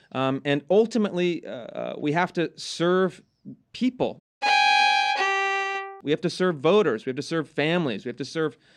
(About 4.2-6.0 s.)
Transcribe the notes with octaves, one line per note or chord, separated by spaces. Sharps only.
G5 G#5
G4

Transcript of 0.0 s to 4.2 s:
Um, and ultimately, uh, uh, we have to serve people.